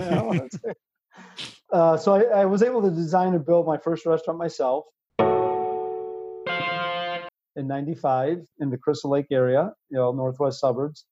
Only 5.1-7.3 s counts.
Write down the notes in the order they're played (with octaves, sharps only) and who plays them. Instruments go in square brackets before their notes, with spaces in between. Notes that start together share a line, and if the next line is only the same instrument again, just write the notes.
[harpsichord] A2 [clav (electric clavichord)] F#4 A4
[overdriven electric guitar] C5 F5